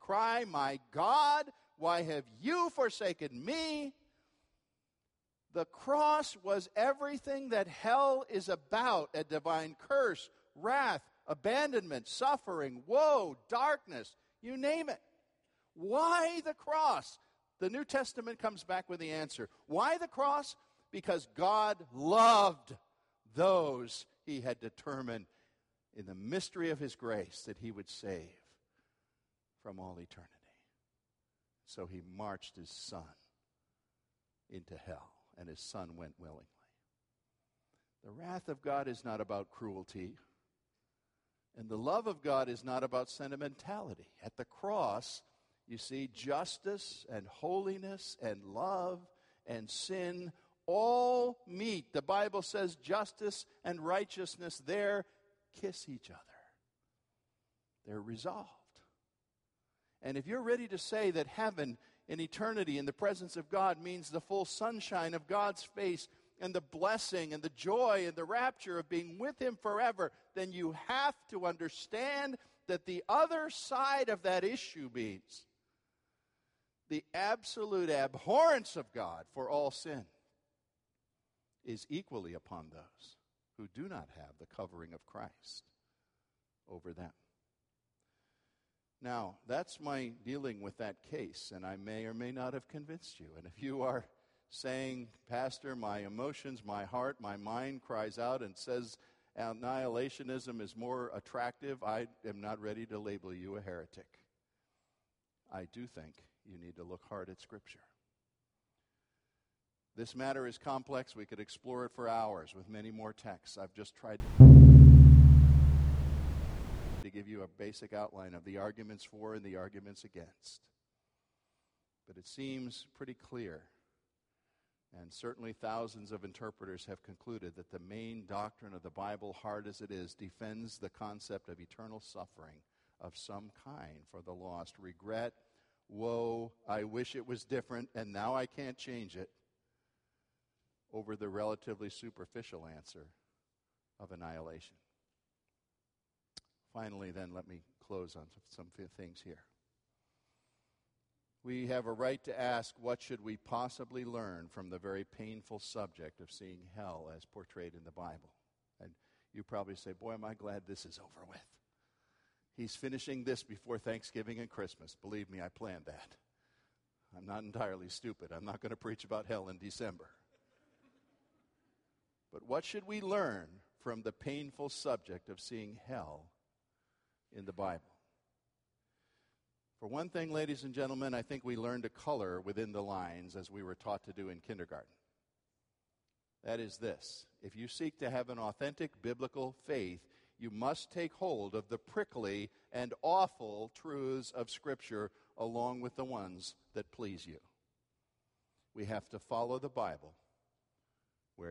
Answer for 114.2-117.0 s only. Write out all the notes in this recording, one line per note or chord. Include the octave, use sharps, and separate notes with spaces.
D2 C3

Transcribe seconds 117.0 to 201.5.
to give you a basic outline of the arguments for and the arguments against. But it seems pretty clear, and certainly thousands of interpreters have concluded that the main doctrine of the Bible, hard as it is, defends the concept of eternal suffering of some kind for the lost. Regret, woe, I wish it was different, and now I can't change it, over the relatively superficial answer of annihilation. Finally, then, let me close on some things here we have a right to ask what should we possibly learn from the very painful subject of seeing hell as portrayed in the Bible. And you probably say, Boy, am I glad this is over with. He's finishing this before Thanksgiving and Christmas. Believe me, I planned that. I'm not entirely stupid. I'm not going to preach about hell in December. But what should we learn from the painful subject of seeing hell in the Bible? For one thing, ladies and gentlemen, I think we learned to color within the lines as we were taught to do in kindergarten. That is this if you seek to have an authentic biblical faith, you must take hold of the prickly and awful truths of Scripture along with the ones that please you. We have to follow the Bible where